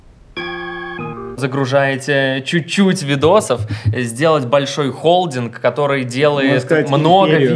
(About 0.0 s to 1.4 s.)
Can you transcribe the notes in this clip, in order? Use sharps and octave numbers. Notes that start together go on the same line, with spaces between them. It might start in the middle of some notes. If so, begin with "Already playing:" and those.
F3 G5 C#6 G#6
A#2 D#3 G#5 D#6
G4